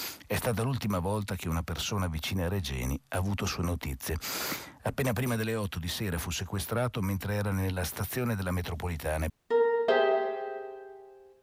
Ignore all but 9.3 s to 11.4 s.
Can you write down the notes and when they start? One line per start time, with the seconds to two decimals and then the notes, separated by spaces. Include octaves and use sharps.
9.50 A#4
9.88 G4 G#4 C5 E5